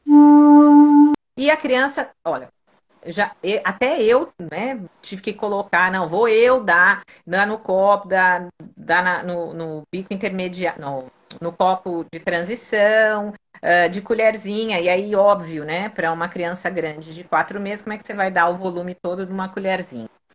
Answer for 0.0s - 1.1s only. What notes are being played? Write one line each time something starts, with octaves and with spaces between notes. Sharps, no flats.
D4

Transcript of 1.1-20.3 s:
E a criança, olha, já até eu, né, tive que colocar, não, vou eu dar, dar no copo, dar, dar na, no, no bico intermediário, no, no copo de transição, uh, de colherzinha, e aí, óbvio, né, para uma criança grande de quatro meses, como é que você vai dar o volume todo de uma colherzinha?